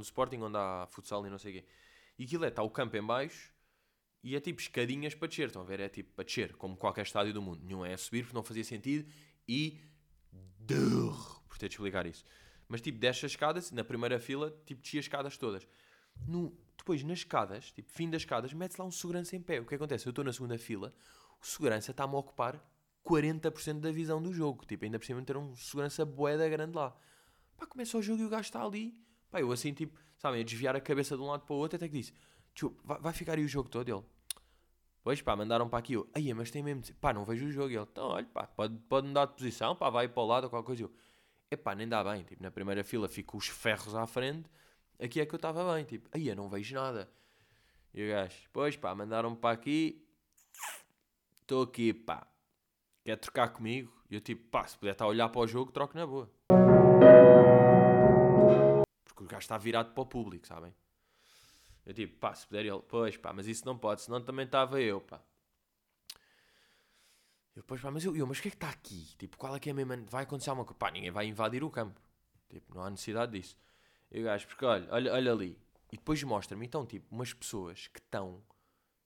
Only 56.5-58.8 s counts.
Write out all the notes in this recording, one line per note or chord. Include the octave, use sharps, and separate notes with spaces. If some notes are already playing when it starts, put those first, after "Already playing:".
Already playing: B2 F#3 C#5
C#2
C#4 B4 D#5
B2
F#3
C#2
G#3